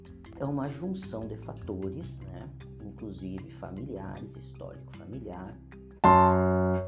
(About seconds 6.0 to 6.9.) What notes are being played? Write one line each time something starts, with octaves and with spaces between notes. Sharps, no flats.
F#2 A5 C6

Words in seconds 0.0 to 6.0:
é uma junção de fatores, né? inclusive familiares, histórico familiar,